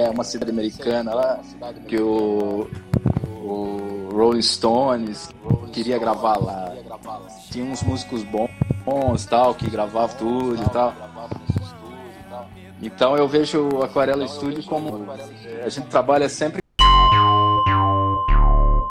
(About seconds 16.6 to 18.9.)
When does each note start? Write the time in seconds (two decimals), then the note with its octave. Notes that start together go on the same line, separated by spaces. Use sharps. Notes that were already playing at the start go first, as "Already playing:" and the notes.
16.79 F#1 C6 F#7
17.12 G#2
17.66 G2
18.28 D1